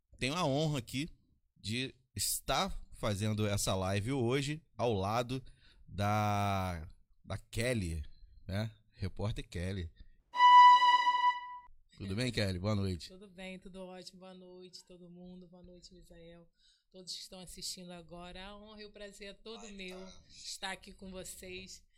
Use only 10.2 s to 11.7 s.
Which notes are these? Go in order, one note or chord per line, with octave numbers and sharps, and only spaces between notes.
B5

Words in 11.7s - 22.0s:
Tudo bem, Kelly? Boa noite. Tudo bem, tudo ótimo. Boa noite, todo mundo. Boa noite, Misael. Todos que estão assistindo agora. A honra e o prazer é todo meu estar aqui com vocês